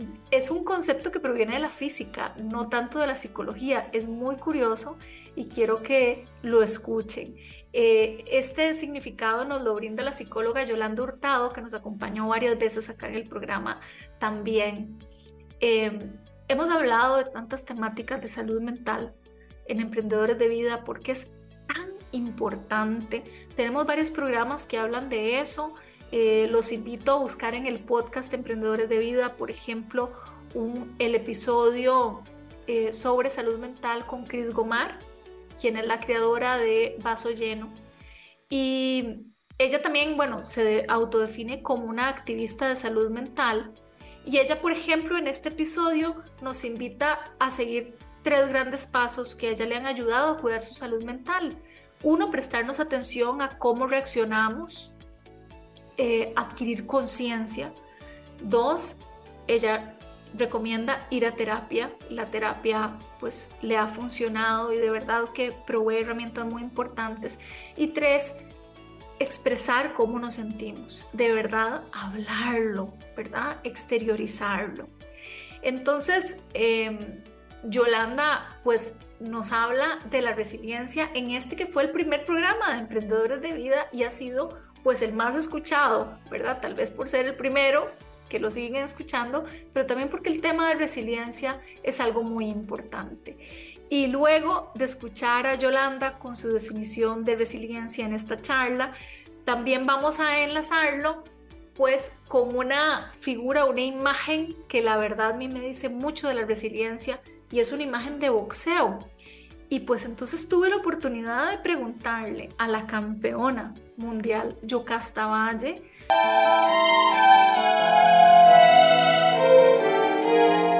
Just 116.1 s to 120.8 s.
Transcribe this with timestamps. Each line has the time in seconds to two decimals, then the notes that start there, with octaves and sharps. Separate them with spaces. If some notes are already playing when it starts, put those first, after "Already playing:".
Already playing: E4 G5 A5
116.23 A3
116.45 E4
116.68 G3 A#5 C6
116.91 G3
117.13 G3 G5 A5
117.34 G3
117.57 A3 F#5 G#5
117.79 F3
118.01 F3
118.23 F3
118.46 E3 E5 F#5
118.69 C3
118.91 E3
119.13 C3
119.36 A3 A#4 C5
119.58 F#3
119.80 D#3 G4 A4
120.02 D#3
120.24 F3 G#4 A#4
120.47 F3